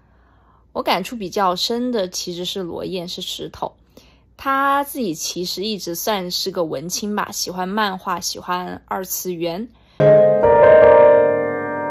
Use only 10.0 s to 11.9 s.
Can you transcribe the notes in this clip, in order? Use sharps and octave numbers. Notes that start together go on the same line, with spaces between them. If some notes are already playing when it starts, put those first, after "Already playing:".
Already playing: D3 G#3 D4 C5 D#5
A#4 D5
C5 D#5
A#4 D5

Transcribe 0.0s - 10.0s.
我感触比较深的其实是罗燕，是石头。他自己其实一直算是个文青吧，喜欢漫画，喜欢二次元，